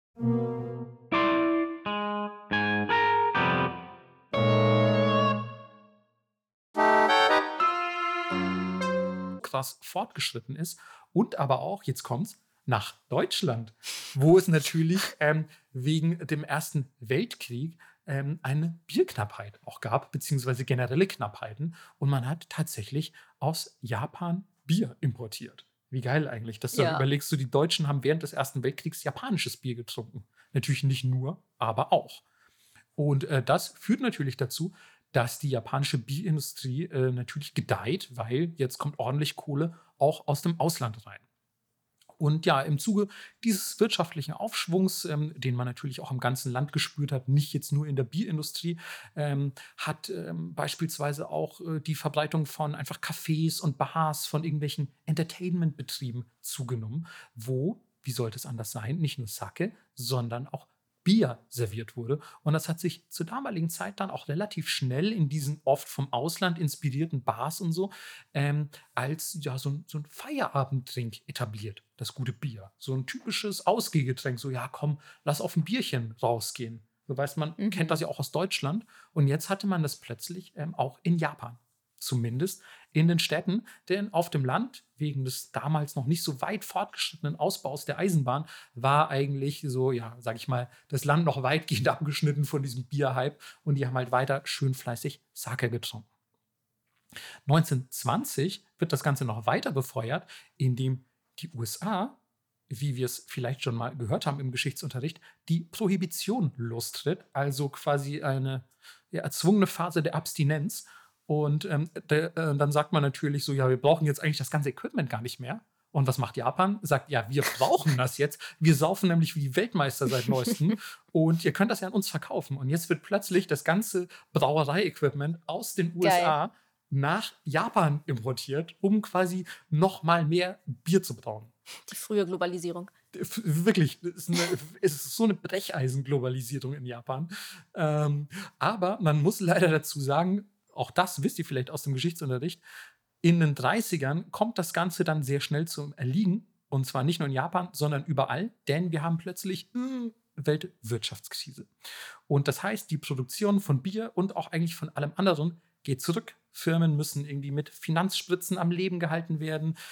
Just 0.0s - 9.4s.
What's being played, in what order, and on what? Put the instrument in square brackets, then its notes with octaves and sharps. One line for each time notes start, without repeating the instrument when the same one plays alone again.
[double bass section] B2 A#3
[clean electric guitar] E4 D5 C6
G#3
G#2 G#5
G#4 A#4 A5 A#5
F2 C3 G3 B3 G4
[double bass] A#2 [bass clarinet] G#3 [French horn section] A3 D#4 [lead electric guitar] C#5
[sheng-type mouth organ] A3 D#4 G4
A4 C#5 F#5 G5 G6
D#4 G4 B4 D#5 A#5
[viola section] F4 [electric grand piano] E6
[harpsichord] F#2
[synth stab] C5